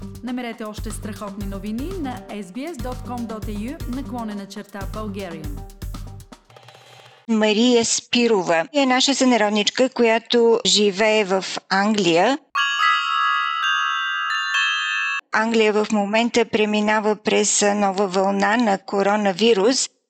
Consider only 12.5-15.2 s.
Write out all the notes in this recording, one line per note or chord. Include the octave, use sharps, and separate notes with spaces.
C#6 D6 F6 G#6 F7 F#7
D#6 E6 G#6 B6
G6 F7
A6 F7
C#6 G#6 E7 G7